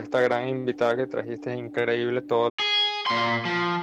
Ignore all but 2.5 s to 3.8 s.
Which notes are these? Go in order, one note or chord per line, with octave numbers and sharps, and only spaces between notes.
G#4
A#2 C6
F3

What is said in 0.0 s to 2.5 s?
esta gran invitada que trajiste, es increíble todo